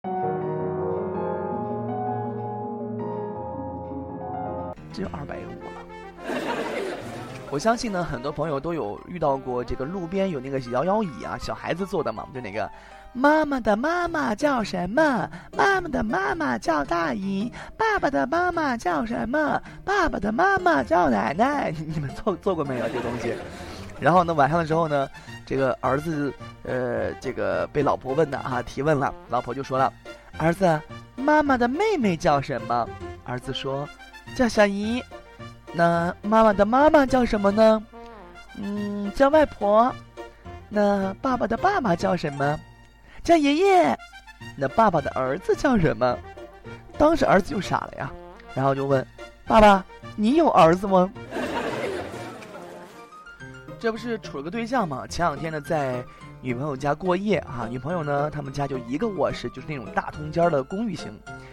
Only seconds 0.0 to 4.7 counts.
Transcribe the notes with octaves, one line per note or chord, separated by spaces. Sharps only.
F#3 F#5
D#3
F#3 A#5
F#2
F3
G#3
F3 G#5
G#3
A#2
G#3
A#2 F#5
A#2 G#5
G#3 G#5
G#3
A#2
G#3
F3 A#5
G#3 G#5
F2 G#5
C#3
F2
C#3
F2 G#5
F#5
F2
F5
F3 D#5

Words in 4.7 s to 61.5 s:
真二百五。”我相信呢，很多朋友都有遇到过这个路边有那个摇摇椅啊，小孩子坐的嘛，就那个妈妈的妈妈叫什么？妈妈的妈妈叫大姨，爸爸的妈妈叫什么？爸爸的妈妈叫奶奶。你们坐坐过没有这东西？然后呢，晚上的时候呢，这个儿子呃，这个被老婆问的啊，提问了，老婆就说了：“儿子，妈妈的妹妹叫什么？”儿子说：“叫小姨。”那妈妈的妈妈叫什么呢？嗯，叫外婆。那爸爸的爸爸叫什么？叫爷爷。那爸爸的儿子叫什么？当时儿子就傻了呀，然后就问：“爸爸，你有儿子吗？”这不是处了个对象吗？前两天呢，在女朋友家过夜啊。女朋友呢，他们家就一个卧室，就是那种大通间的公寓型。